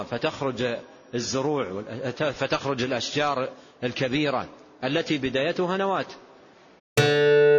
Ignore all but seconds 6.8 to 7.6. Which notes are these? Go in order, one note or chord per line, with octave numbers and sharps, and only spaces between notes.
D3